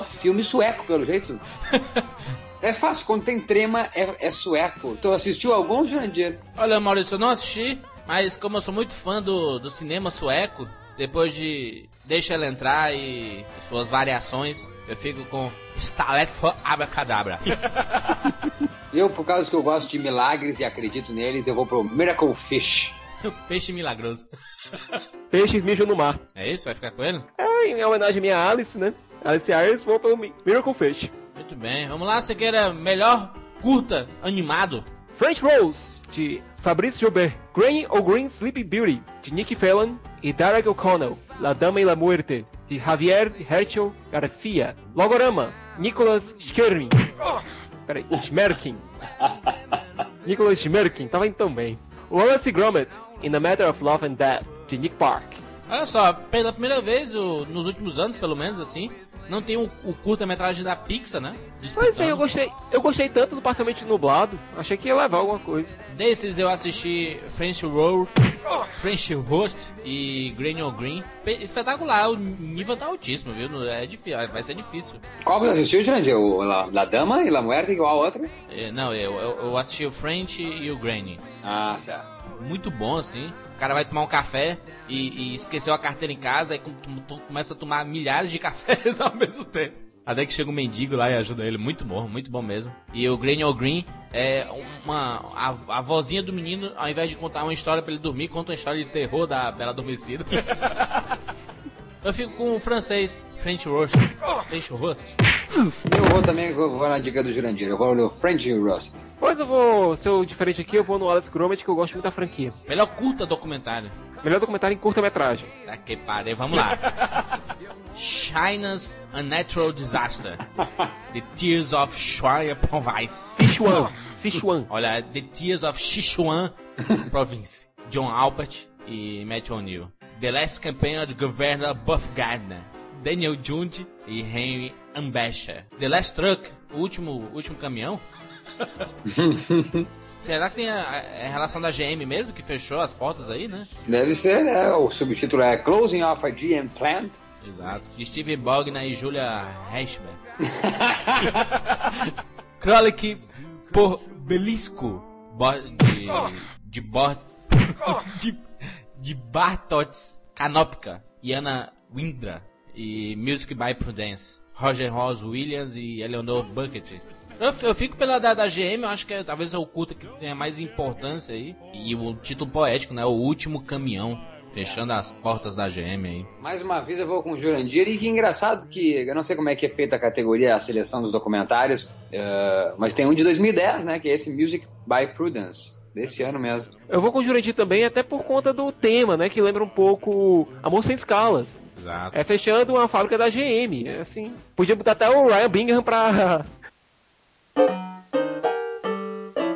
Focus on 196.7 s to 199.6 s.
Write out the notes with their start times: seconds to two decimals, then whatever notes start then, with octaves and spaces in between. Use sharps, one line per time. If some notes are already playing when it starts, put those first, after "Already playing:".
197.56 D4 G#4 A4 C5 F#5
197.68 F#3
198.13 D#3 D4 D#4 C5
198.43 G4 A#4 F#5 G#5
198.84 G3 A4
199.36 F3 E4 C#5 D5